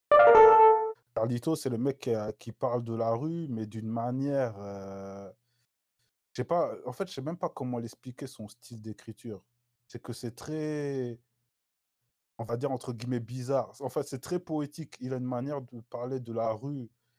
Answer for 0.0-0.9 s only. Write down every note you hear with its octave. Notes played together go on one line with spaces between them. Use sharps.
D5
F5
A#4
A4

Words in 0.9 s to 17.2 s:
Carlito, c'est le mec qui, parle de la rue, mais d'une manière. Euh, je sais pas, en fait, je sais même pas comment l'expliquer son style d'écriture. C'est que c'est très. On va dire entre guillemets bizarre. En fait, c'est très poétique. Il a une manière de parler de la rue